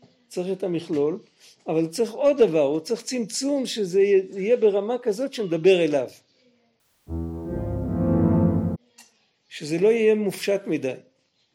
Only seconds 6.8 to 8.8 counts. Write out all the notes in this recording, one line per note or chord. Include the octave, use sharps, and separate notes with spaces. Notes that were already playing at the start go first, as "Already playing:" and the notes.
E2
G#1 C#2 F3
G#1 F#2 E3 F3 A3 B3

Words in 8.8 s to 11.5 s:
שזה לא יהיה מופשט מדי.